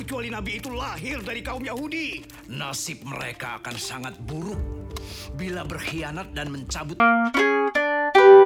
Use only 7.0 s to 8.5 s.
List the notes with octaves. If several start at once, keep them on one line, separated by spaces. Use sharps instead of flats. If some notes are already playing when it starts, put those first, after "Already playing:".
Already playing: A#3
C#4 E4 G#4
D4
G4 B4